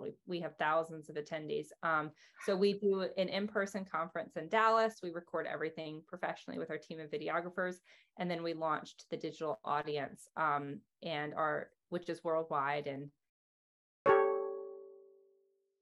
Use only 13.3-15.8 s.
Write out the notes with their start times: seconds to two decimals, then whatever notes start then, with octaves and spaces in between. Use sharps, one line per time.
14.06 G4 A4 C#5